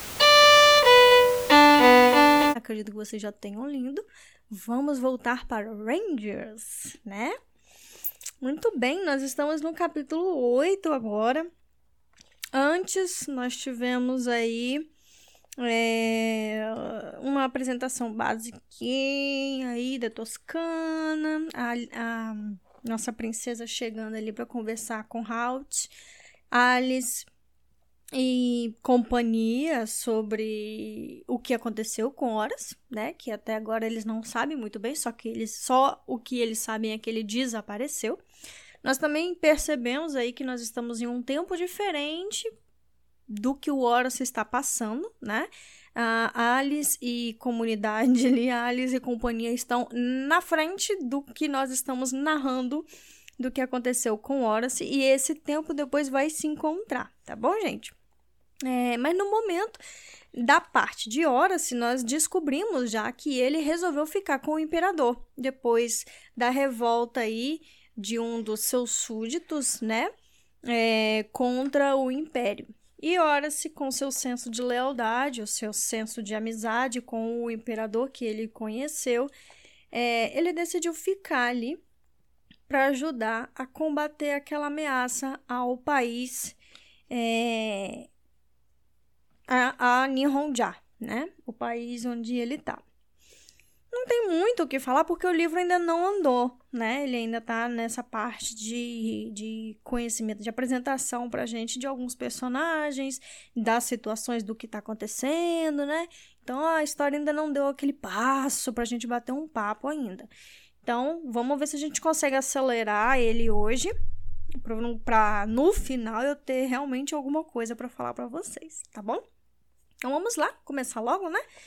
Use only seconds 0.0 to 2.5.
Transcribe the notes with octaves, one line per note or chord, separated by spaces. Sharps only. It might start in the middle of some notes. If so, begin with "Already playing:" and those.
D5
B4
D4
B3
D4